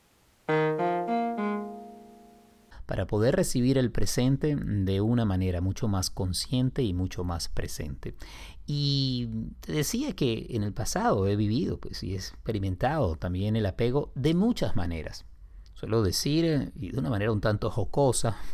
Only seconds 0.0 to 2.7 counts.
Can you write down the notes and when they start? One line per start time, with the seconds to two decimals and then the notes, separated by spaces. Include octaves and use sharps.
0.49 D#3
0.79 F3
1.08 A#3
1.38 G#3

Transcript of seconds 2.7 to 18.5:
para poder recibir el presente de una manera mucho más consciente y mucho más presente. Y te decía que en el pasado he vivido pues, y he experimentado también el apego de muchas maneras. Suelo decir, y de una manera un tanto jocosa,